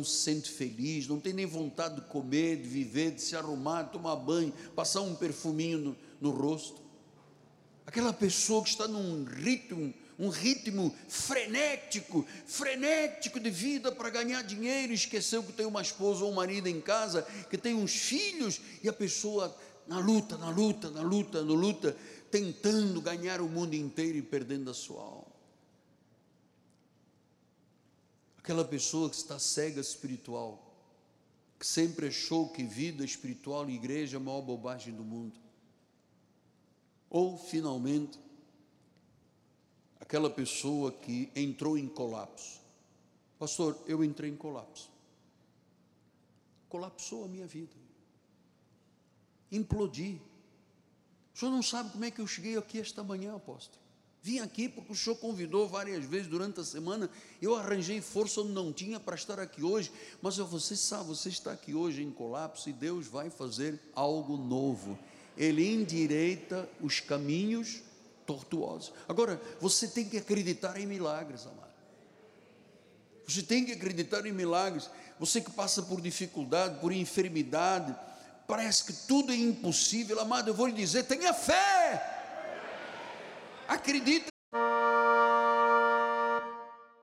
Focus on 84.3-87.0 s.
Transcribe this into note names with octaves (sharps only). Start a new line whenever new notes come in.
A#3 A#4 D5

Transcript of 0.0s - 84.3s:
se sente feliz, não tem nem vontade de comer, de viver, de se arrumar, de tomar banho, passar um perfuminho no, no rosto. Aquela pessoa que está num ritmo um ritmo frenético, frenético de vida para ganhar dinheiro, esqueceu que tem uma esposa ou um marido em casa, que tem uns filhos, e a pessoa na luta, na luta, na luta, na luta, tentando ganhar o mundo inteiro e perdendo a sua alma. Aquela pessoa que está cega espiritual, que sempre achou que vida espiritual e igreja é a maior bobagem do mundo. Ou, finalmente, aquela pessoa que entrou em colapso. Pastor, eu entrei em colapso. Colapsou a minha vida implodi. O senhor não sabe como é que eu cheguei aqui esta manhã, apóstolo. Vim aqui porque o senhor convidou várias vezes durante a semana. Eu arranjei força onde não tinha para estar aqui hoje. Mas você sabe, você está aqui hoje em colapso e Deus vai fazer algo novo. Ele endireita os caminhos tortuosos. Agora, você tem que acreditar em milagres, amado. Você tem que acreditar em milagres. Você que passa por dificuldade, por enfermidade, parece que tudo é impossível, amado, eu vou lhe dizer: tenha fé. Acredite